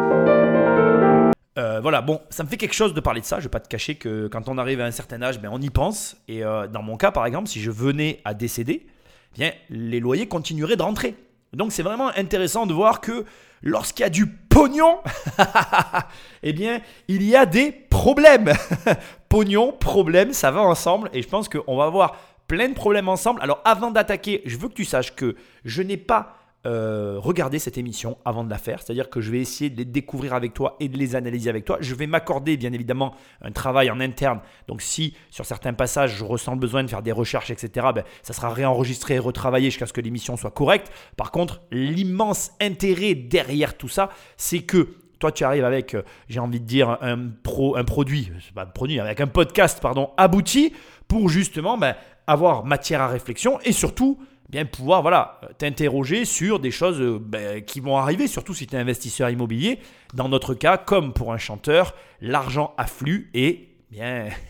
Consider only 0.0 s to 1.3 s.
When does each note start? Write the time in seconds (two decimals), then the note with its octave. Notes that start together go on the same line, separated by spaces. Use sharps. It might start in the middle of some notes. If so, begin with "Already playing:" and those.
Already playing: E3 A#3 G4 A#4
0.10 E3 C5
0.26 A#3 D5
0.43 E3 D5
0.54 C5
0.60 A#3
0.66 A#4
0.76 E3 A4
0.93 A#3
1.02 G4
1.10 E3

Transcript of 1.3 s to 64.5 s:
euh, voilà, bon, ça me fait quelque chose de parler de ça. Je vais pas te cacher que quand on arrive à un certain âge, ben, on y pense. Et euh, dans mon cas, par exemple, si je venais à décéder, eh bien, les loyers continueraient de rentrer. Donc c'est vraiment intéressant de voir que lorsqu'il y a du pognon, eh bien, il y a des problèmes. pognon, problème, ça va ensemble. Et je pense qu'on va avoir plein de problèmes ensemble. Alors avant d'attaquer, je veux que tu saches que je n'ai pas euh, regarder cette émission avant de la faire. C'est-à-dire que je vais essayer de les découvrir avec toi et de les analyser avec toi. Je vais m'accorder bien évidemment un travail en interne. Donc si sur certains passages je ressens le besoin de faire des recherches, etc., ben, ça sera réenregistré et retravaillé jusqu'à ce que l'émission soit correcte. Par contre, l'immense intérêt derrière tout ça, c'est que toi, tu arrives avec, euh, j'ai envie de dire, un, pro, un produit, un produit, avec un podcast, pardon, abouti pour justement ben, avoir matière à réflexion et surtout bien pouvoir voilà, t'interroger sur des choses euh, ben, qui vont arriver, surtout si tu es investisseur immobilier. Dans notre cas, comme pour un chanteur, l'argent afflue et bien